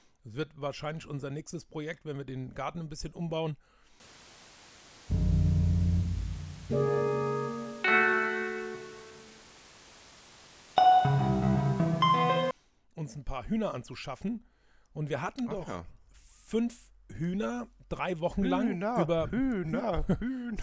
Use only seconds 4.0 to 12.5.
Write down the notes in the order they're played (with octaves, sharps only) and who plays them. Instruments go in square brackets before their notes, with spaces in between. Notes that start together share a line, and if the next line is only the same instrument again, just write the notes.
[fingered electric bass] G#1 F2 D3
[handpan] C#3 A#3 G#4 D5
[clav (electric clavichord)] A3 F#4
[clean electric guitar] F#5
C#3
C2
C2
C#3
E3
C6
B3
C5